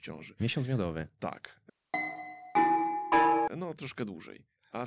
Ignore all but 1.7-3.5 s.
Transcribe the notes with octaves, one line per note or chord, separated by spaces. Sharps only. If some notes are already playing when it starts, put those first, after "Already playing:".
F#5
E4 F#4 G#5
E4 A#4 D5 G#5 A5 B5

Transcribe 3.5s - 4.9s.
no troszkę dłużej. A